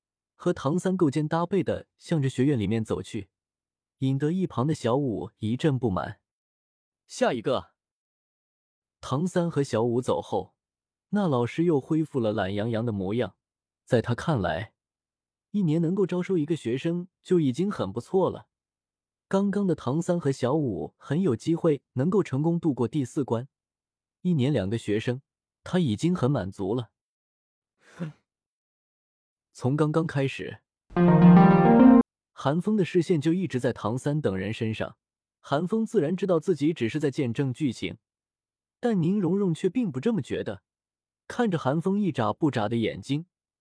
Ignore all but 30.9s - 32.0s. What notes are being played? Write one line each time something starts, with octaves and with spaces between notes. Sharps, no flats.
F3
D#3
F3
G3
G3
A#3
C4